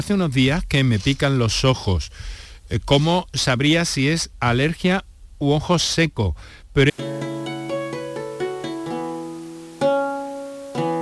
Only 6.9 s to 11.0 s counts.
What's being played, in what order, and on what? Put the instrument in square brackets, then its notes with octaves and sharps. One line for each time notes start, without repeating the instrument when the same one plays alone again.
[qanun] C#3 A3 E4
E4
F#5
C#5
B4
A4
F#4
E4
E3 B3
C#4
E3 B3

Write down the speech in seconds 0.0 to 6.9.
hace unos días que me pican los ojos. Eh, ¿Cómo sabría si es alergia u ojo seco? Pero